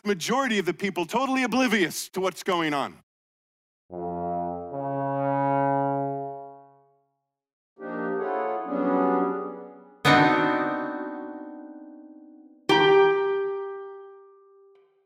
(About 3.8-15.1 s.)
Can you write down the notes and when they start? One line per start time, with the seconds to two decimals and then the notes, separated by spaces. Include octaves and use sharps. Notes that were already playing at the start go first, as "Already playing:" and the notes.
3.92 F2
4.73 C#3
7.79 F3 A#3 D4 D#4 G4
8.18 E4 F4 G#4 A4 C#5 F#5
8.65 F#3 G3 B3 C#4 D4 G#4
10.05 B3 C4 D4 D#4 F#4
12.69 G4 A#5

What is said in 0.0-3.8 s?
majority of the people totally oblivious to what's going on.